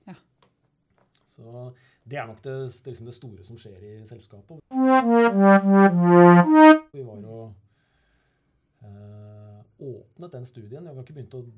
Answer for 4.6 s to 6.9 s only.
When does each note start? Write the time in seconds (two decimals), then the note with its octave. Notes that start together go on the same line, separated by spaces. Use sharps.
4.73 C4
5.01 A#3
5.30 G3
5.60 G3
5.88 F3
6.45 D#4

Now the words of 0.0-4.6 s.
Ja. Så det er nok det, det, liksom det store som skjer i selskapet.